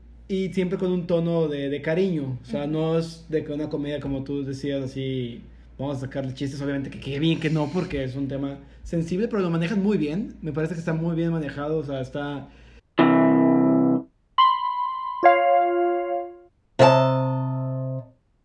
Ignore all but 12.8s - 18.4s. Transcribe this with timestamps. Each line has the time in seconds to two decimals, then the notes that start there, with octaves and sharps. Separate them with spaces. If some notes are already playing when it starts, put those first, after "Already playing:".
12.99 C2 C3 E3
14.38 B5 C6
15.23 F4 C#5 F5
16.79 C3 D#5 E5 A5